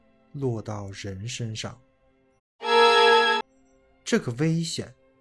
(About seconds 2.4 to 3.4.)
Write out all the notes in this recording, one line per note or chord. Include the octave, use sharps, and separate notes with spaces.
A#3 G#4 A#4 A5 E6 G#6